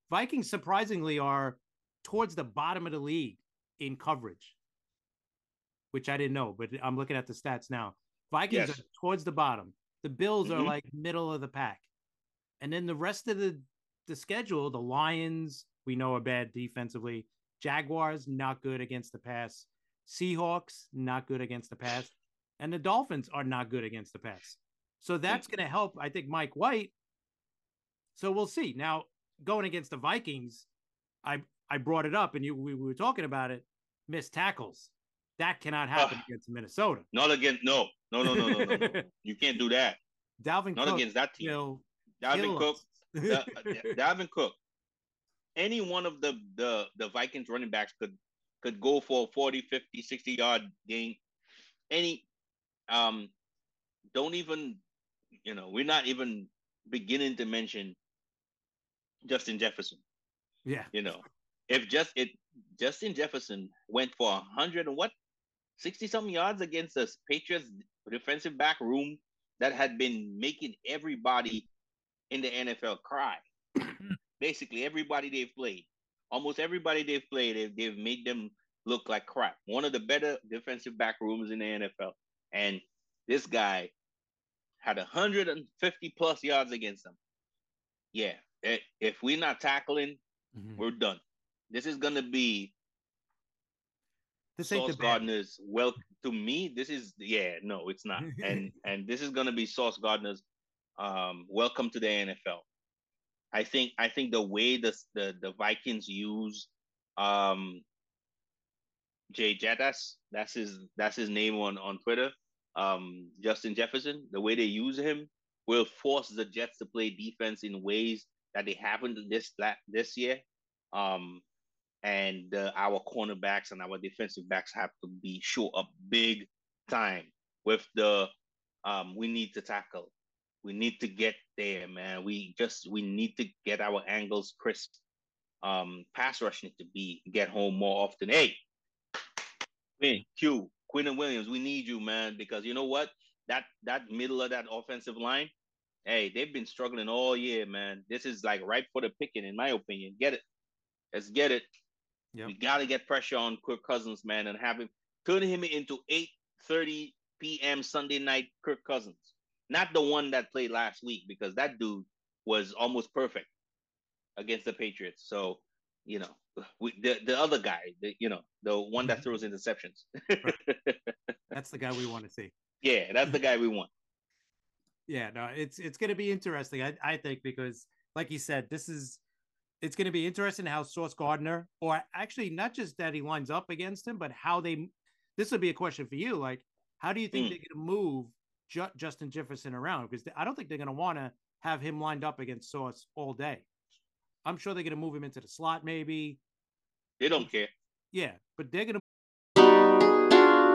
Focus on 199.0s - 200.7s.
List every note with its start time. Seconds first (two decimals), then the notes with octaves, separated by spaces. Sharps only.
199.56 G3 B3 D#4 F#4
200.01 G#4
200.31 D4 F4 F#4 G#4